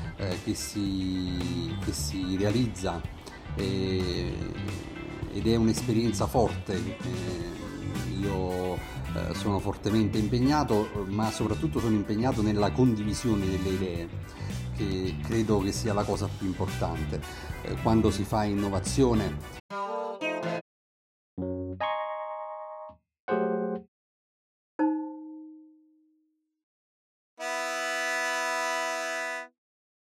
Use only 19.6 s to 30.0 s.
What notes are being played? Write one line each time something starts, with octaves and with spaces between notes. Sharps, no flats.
G3
A#3 A4
F3 A3 D#4 C5
G#2 C3 E3
F#2 F#3
D#5 G#5 A#5 C6 C#6
F#3 A3 G4 G#4 C5 F#5
D#4 C5 A5
B3 E4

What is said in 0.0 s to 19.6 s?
eh, che si, che realizza e, ed è un'esperienza forte. Eh, io eh, sono fortemente impegnato, ma soprattutto sono impegnato nella condivisione delle idee, che credo che sia la cosa più importante. Eh, quando si fa innovazione